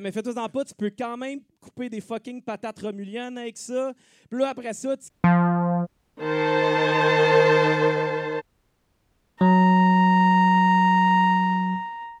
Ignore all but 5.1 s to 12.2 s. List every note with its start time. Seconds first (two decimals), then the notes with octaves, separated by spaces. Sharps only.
5.24 F3
6.22 D#3 C5 A5
9.41 F#3 A#5